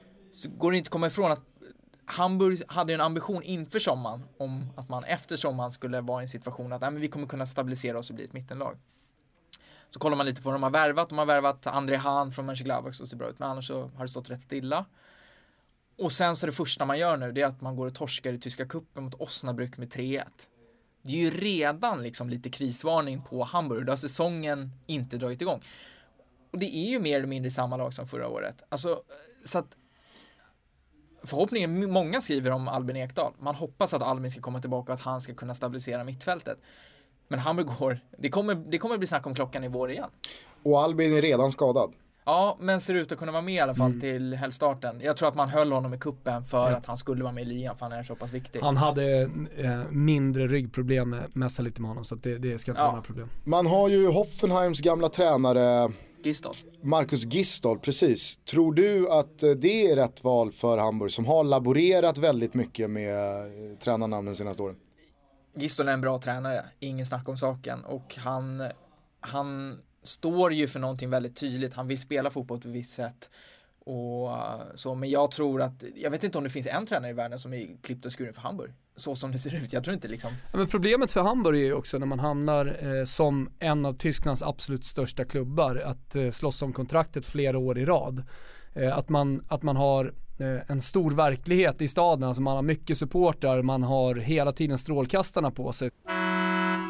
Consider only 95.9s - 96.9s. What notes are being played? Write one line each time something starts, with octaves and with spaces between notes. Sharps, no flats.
F#3 E4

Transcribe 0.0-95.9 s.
Så går det inte att komma ifrån att Hamburg hade en ambition inför sommaren om att man efter sommaren skulle vara i en situation att äh, men vi kommer kunna stabilisera oss och bli ett mittenlag. Så kollar man lite på vad de har värvat. De har värvat André Hahn från Mönchengladbach som ser bra ut, men annars så har det stått rätt stilla. Och sen så det första man gör nu, det är att man går och torskar i tyska kuppen mot Osnabrück med 3-1. det är ju redan liksom lite krisvarning på Hamburg. Då har säsongen inte dragit igång. Och det är ju mer eller mindre samma lag som förra året. Alltså, så att förhoppningen, många skriver om Albin Ekdal. Man hoppas att Albin ska komma tillbaka och att han ska kunna stabilisera mittfältet. Men Hamburg går, det kommer, det kommer bli snack om klockan i vår igen. Och Albin är redan skadad. Ja, men ser ut att kunna vara med i alla fall mm. till helgstarten. Jag tror att man höll honom i kuppen för mm. att han skulle vara med i ligan för han är så pass viktig. Han hade eh, mindre ryggproblem, mässa lite med honom så det, det ska inte ja. vara några problem. Man har ju Hoffenheims gamla tränare Gistol. Marcus Gistol, precis. Tror du att eh, det är rätt val för Hamburg som har laborerat väldigt mycket med eh, tränarnamnen senaste åren? Gistol är en bra tränare, ingen snack om saken och han, han står ju för någonting väldigt tydligt. Han vill spela fotboll på ett visst sätt. Och eh, så, men jag tror att, jag vet inte om det finns en tränare i världen som är klippt och skuren för Hamburg. Så som det ser ut, jag tror inte liksom. Ja, men problemet för Hamburg är ju också när man hamnar eh, som en av Tysklands absolut största klubbar, att eh, slåss om kontraktet flera år i rad. Eh, att, man, att man har eh, en stor verklighet i staden, alltså man har mycket supportrar, man har hela tiden strålkastarna på sig.